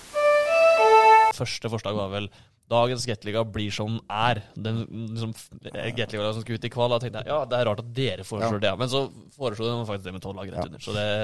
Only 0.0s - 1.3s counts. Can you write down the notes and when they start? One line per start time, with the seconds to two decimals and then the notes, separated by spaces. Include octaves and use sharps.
0.14 D5
0.47 E5
0.79 A4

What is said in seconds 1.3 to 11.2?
Det første forslaget var vel Dagens Gateliga blir som den er. Den liksom, Gateliga som skal ut i kval. Da tenkte jeg ja, det er rart at dere foreslår det. Men så foreslo de faktisk det med tolv lag rett Ja. under. Så det,